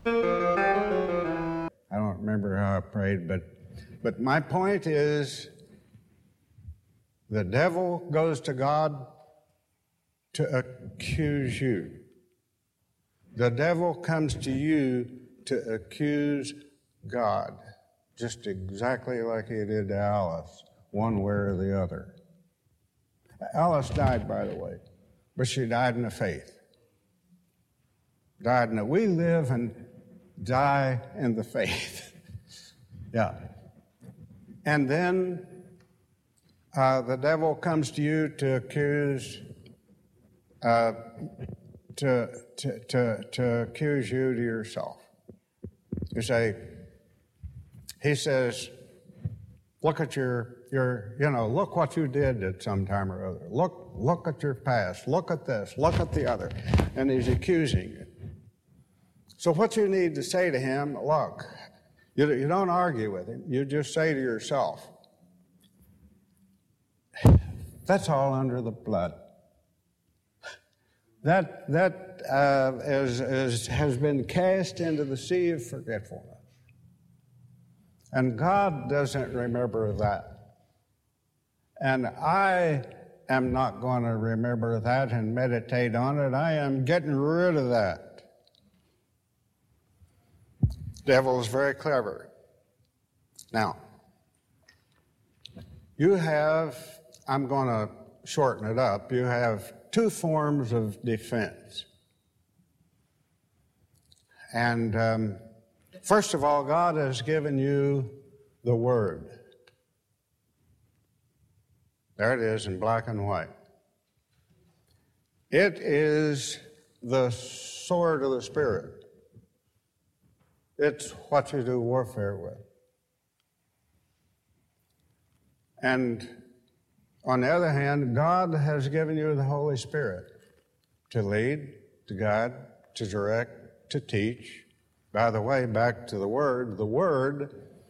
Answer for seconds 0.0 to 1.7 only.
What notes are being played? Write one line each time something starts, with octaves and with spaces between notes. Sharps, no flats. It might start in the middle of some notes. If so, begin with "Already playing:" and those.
A#3
F3
F3
G3
G#3
F#3
F3
E3